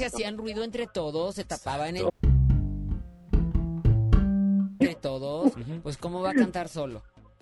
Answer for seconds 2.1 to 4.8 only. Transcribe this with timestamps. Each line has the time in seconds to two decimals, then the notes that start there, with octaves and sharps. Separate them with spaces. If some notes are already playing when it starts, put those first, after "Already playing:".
2.23 C2
2.50 G1
2.91 F3
3.33 E3
3.55 E3
3.85 A2
4.13 G3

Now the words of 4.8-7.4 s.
entre todos. Pues ¿cómo va a cantar solo?